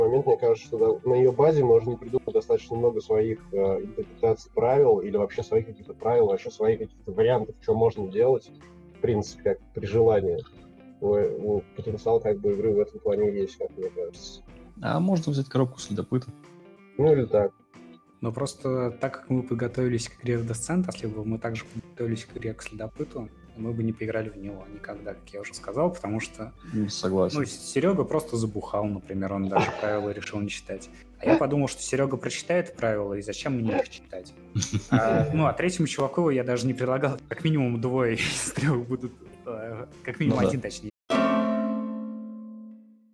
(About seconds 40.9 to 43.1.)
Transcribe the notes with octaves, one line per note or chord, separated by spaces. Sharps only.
A3 C4 C#4 D5 E5